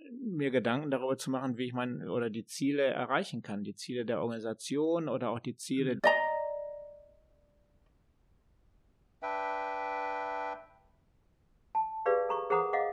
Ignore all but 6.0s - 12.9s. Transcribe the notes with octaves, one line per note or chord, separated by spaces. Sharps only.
D5 D#5 A#5
D4 B4 E5 G5
A5
G4 G#4 B4 D5 F5
A4 A#5 C#6
G#4 A#4 C5 F#5 A#5 D#6
D#5 F5 F#5 D6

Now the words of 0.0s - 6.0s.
mir Gedanken darüber zu machen, wie ich mein oder die Ziele erreichen kann, die Ziele der Organisation oder auch die Ziele mhm.